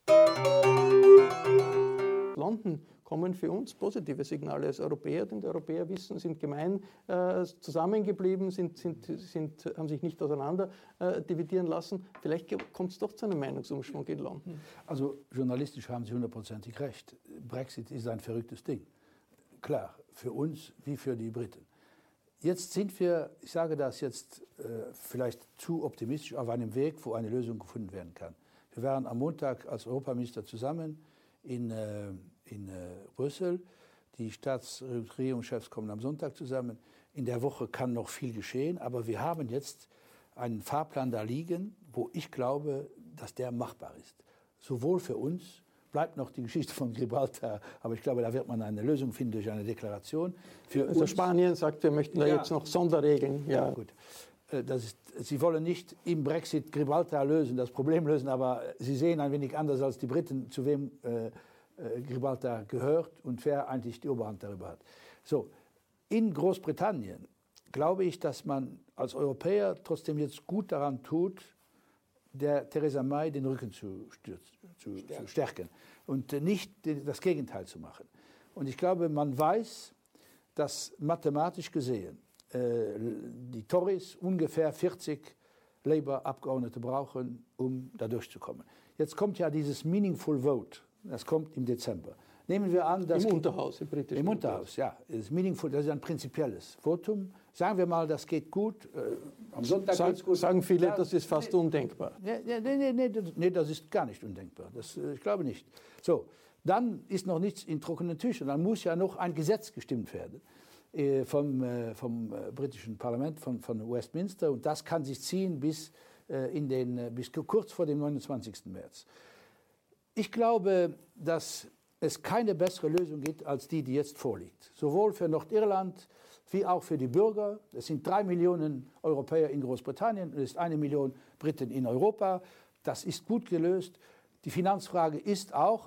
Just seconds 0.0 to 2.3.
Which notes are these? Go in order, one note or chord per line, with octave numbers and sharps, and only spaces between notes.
E3 D#5
D5
C3
C#5
C3 G4
F#4
G3
G4
E3 F4
F#4
C3 G4
F#4
C3
G3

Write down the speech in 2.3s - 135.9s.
London kommen für uns positive Signale als Europäer, denn die Europäer wissen, sind gemein äh, zusammengeblieben, sind, sind, sind, haben sich nicht auseinander äh, dividieren lassen. Vielleicht kommt es doch zu einem Meinungsumschwung in London. Also journalistisch haben Sie hundertprozentig recht. Brexit ist ein verrücktes Ding. Klar, für uns wie für die Briten. Jetzt sind wir, ich sage das jetzt äh, vielleicht zu optimistisch, auf einem Weg, wo eine Lösung gefunden werden kann. Wir waren am Montag als Europaminister zusammen in, äh, in äh, Brüssel. Die Staats- und Regierungschefs kommen am Sonntag zusammen. In der Woche kann noch viel geschehen, aber wir haben jetzt einen Fahrplan da liegen, wo ich glaube, dass der machbar ist. Sowohl für uns, bleibt noch die Geschichte von Gibraltar, aber ich glaube, da wird man eine Lösung finden durch eine Deklaration. Für also Spanien sagt, wir möchten da ja. jetzt noch Sonderregeln. Ja, ja gut. Äh, das ist, Sie wollen nicht im Brexit Gibraltar lösen, das Problem lösen, aber Sie sehen ein wenig anders als die Briten, zu wem äh, äh, Gibraltar gehört und wer eigentlich die Oberhand darüber hat. So, in Großbritannien glaube ich, dass man als Europäer trotzdem jetzt gut daran tut, der Theresa May den Rücken zu, zu, zu stärken und nicht das Gegenteil zu machen. Und ich glaube, man weiß, dass mathematisch gesehen äh, die Tories ungefähr 40 Labour-Abgeordnete brauchen, um da durchzukommen. Jetzt kommt ja dieses Meaningful Vote, das kommt im Dezember. Nehmen wir an, dass im Unterhaus, im britischen Im Unterhaus, ja, ist meaningful, das ist ein prinzipielles Votum. Sagen wir mal, das geht gut. Äh, am Sonntag Sag, gut. Sagen viele, ja, das ist fast nee, undenkbar. Nee, nee, nee, nee, das ist gar nicht undenkbar. Das, äh, ich glaube nicht. So, dann ist noch nichts in trockenen Tüchern. Dann muss ja noch ein Gesetz gestimmt werden äh, vom, äh, vom äh, britischen Parlament, von, von Westminster. Und das kann sich ziehen bis, in den, bis kurz vor dem 29. März. Ich glaube, dass es keine bessere Lösung gibt als die, die jetzt vorliegt. Sowohl für Nordirland wie auch für die Bürger. Es sind drei Millionen Europäer in Großbritannien und es ist eine Million Briten in Europa. Das ist gut gelöst. Die Finanzfrage ist auch